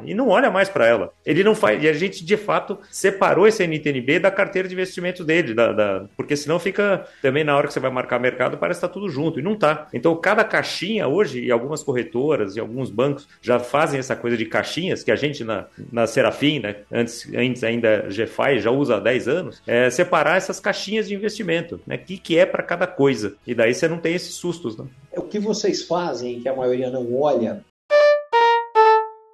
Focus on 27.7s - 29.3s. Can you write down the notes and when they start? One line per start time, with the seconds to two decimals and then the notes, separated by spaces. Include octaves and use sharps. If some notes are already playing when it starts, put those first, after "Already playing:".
27.91 D5
28.33 A#4
28.76 A4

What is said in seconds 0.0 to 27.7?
E não olha mais para ela. Ele não faz. E a gente, de fato, separou esse NTNB da carteira de investimento dele, da, da... porque senão fica também na hora que você vai marcar mercado, parece que tá tudo junto. E não tá. Então, cada caixinha hoje, e algumas corretoras e alguns bancos já fazem essa coisa de caixinhas, que a gente na, na Serafim, né, antes, antes ainda GFI, já usa há 10 anos, é separar essas caixinhas de investimento, né? O que, que é para cada coisa. E daí você não tem esses sustos, né? É o que vocês fazem que a maioria não olha.